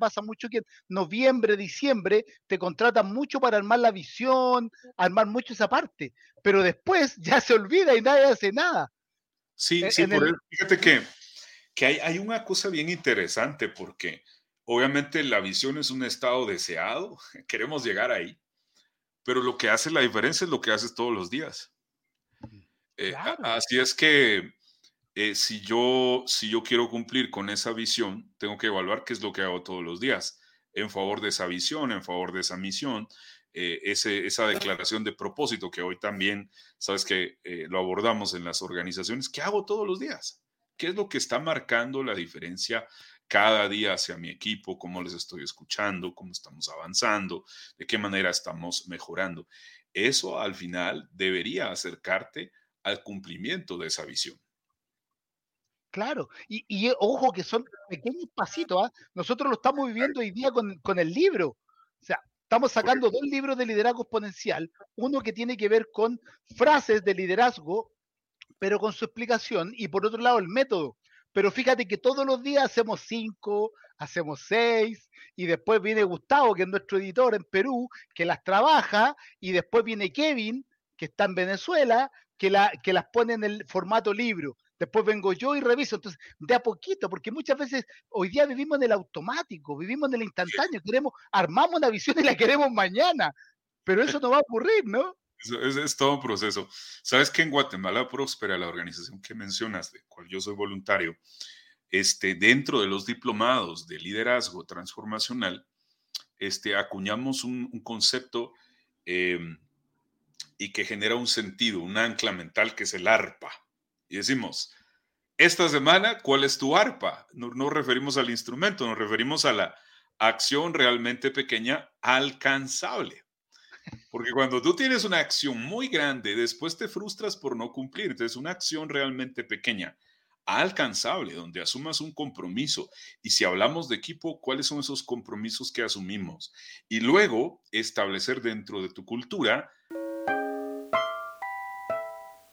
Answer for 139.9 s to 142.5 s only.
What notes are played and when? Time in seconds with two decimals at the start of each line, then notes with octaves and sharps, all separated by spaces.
139.91 E4 C#5
140.28 C#4 G#4 D#5 G5
140.93 E5 C6 D6 F6
141.42 G5 B5 B6
141.90 E5